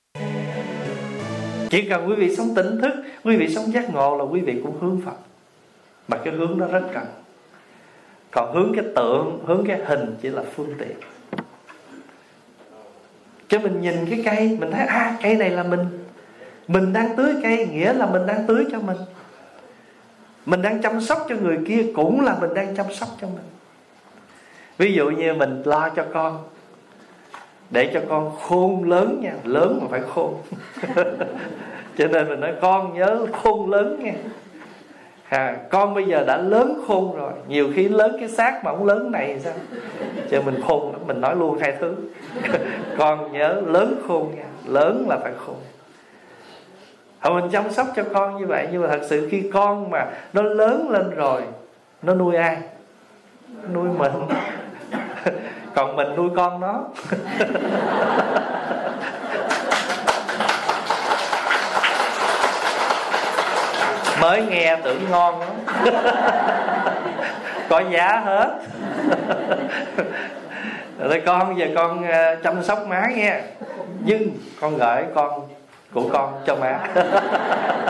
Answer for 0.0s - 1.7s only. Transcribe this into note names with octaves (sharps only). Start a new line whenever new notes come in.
D3 G#3 B4
D3 F#3 A3
C#3 G#3 C#5
A2 E3 A3 D5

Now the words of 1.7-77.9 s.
Chỉ cần quý vị sống tỉnh thức, quý vị sống giác ngộ là quý vị cũng hướng Phật. Mà cái hướng đó rất cần. Còn hướng cái tượng, hướng cái hình chỉ là phương tiện. Cho mình nhìn cái cây, mình thấy à cây này là mình mình đang tưới cây nghĩa là mình đang tưới cho mình. Mình đang chăm sóc cho người kia cũng là mình đang chăm sóc cho mình. Ví dụ như mình lo cho con để cho con khôn lớn nha lớn mà phải khôn. Cho nên mình nói con nhớ khôn lớn nha. À, con bây giờ đã lớn khôn rồi nhiều khi lớn cái xác mà không lớn này sao? Cho mình khôn lắm mình nói luôn hai thứ. Con nhớ lớn khôn nha lớn là phải khôn họ mình chăm sóc cho con như vậy, nhưng mà thật sự khi con mà nó lớn lên rồi, nó nuôi ai? Nuôi mình. Còn mình nuôi con nó. Mới nghe tưởng ngon lắm. Có giá hết. Rồi con, giờ con ờ, chăm sóc má nghe nhưng con gửi con của con cho má.